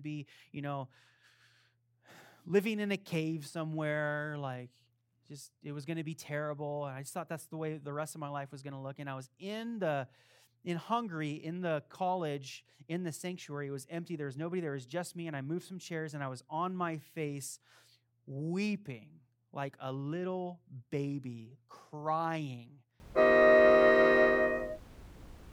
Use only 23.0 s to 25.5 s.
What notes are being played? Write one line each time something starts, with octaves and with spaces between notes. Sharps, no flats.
D#3 F3 B3 G4 D#5